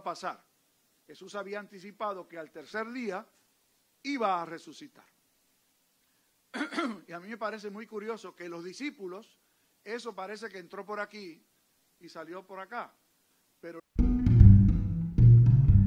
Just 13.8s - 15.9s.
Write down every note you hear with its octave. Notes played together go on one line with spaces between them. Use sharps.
B3
A#2
G2
E3
A#2
C#3
G2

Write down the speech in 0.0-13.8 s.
a pasar. Jesús había anticipado que al tercer día iba a resucitar. y a mí me parece muy curioso que los discípulos, eso parece que entró por aquí y salió por acá, pero